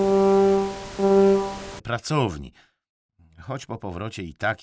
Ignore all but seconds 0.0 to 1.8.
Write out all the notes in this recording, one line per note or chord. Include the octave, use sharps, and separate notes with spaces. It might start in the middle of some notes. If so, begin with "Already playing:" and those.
Already playing: G3
G3